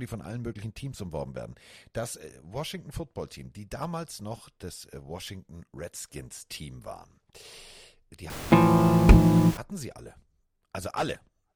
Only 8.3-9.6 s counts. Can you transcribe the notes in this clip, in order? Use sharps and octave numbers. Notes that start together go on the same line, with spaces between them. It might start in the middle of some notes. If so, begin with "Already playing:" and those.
A2 E3 F3
D#4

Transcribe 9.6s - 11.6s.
hatten sie alle. Also alle.